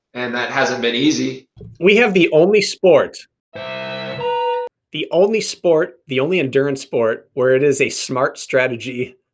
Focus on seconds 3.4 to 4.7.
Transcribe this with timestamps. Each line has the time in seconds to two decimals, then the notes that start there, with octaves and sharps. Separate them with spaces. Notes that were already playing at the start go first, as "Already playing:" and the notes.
3.56 C2 C5 E5
4.21 B4 A#5